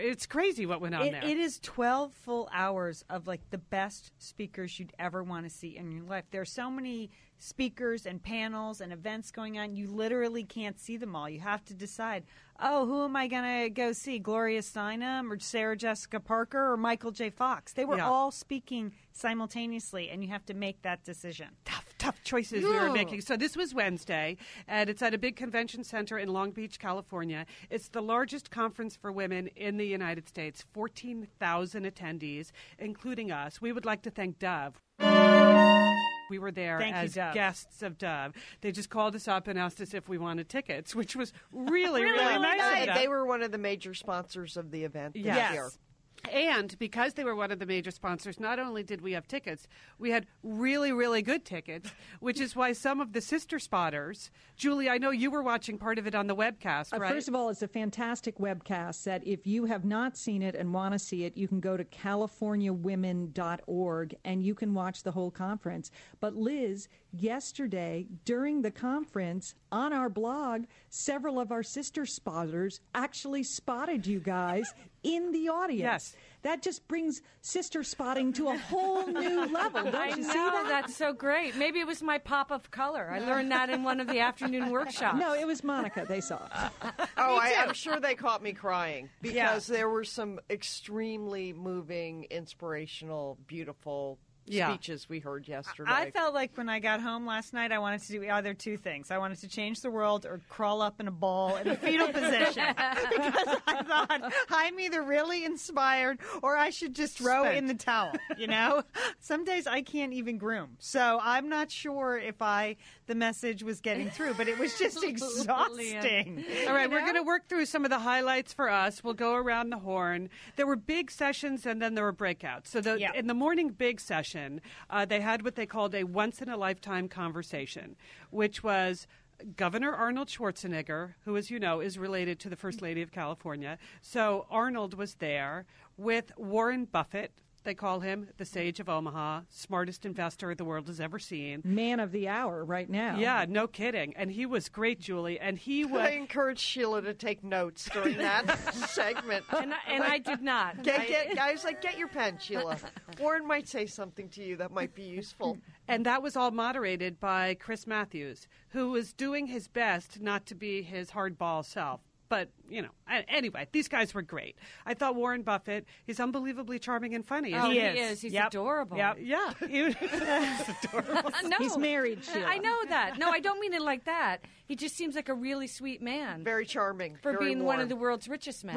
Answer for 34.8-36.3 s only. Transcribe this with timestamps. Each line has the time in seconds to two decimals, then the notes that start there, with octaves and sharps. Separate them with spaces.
35.01 F#3 G#3 D4 D5
35.58 A#5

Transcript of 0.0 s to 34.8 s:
It's crazy what went on It, there. it is 12 full hours of like the best speakers you'd ever want to see in your life. There are so many speakers and panels and events going on. You literally can't see them all. You have to decide, oh, who am I going to go see? Gloria Steinem or Sarah Jessica Parker or Michael J. Fox? They were Yeah. all speaking simultaneously, and you have to make that decision. tough, tough choices we were making. So this was Wednesday, and it's at a big convention center in Long Beach, California. It's the largest conference for women in the United States. Fourteen thousand attendees, including us. We would like to thank Dove.